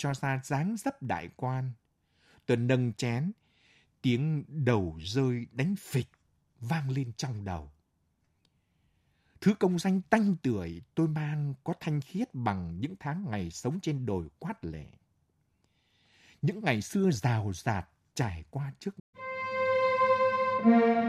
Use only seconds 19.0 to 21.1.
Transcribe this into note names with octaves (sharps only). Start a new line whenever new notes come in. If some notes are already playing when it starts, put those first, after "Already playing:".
C5
A#3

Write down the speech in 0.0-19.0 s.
cho ra dáng dấp đại quan. Tôi nâng chén, tiếng đầu rơi đánh phịch vang lên trong đầu. Thứ công danh tanh tưởi tôi mang có thanh khiết bằng những tháng ngày sống trên đồi quát lệ. Những ngày xưa rào rạt trải qua trước